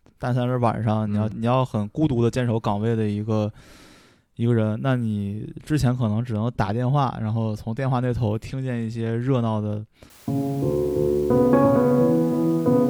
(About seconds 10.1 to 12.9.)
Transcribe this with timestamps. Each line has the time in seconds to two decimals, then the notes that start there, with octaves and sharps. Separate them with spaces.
10.28 C#3
10.62 D2
10.96 D2
11.30 C#3 B3
11.53 C#4
11.64 C#3
11.76 B3
11.98 E3
12.32 E3
12.66 C#3 B3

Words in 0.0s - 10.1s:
大三是晚上，你要嗯你要很孤独的坚守岗位的一个一个人，那你之前可能只能打电话，然后从电话那头听见一些热闹的